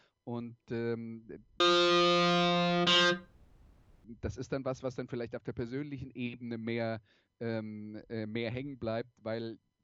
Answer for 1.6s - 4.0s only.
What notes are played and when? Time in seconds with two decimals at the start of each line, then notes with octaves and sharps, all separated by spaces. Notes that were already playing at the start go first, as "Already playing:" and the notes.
Already playing: F3
2.87 F3